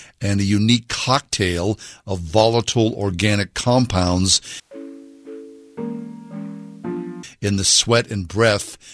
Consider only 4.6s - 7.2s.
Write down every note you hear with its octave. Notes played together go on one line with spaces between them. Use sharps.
C#4 E4 A4 C#5
C#4 E4 A4 C#5
E3 G#3 A#3 C#4
E3 G#3 C#4
F3 F#3 B3 D4 F4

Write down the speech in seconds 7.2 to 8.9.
in the sweat and breath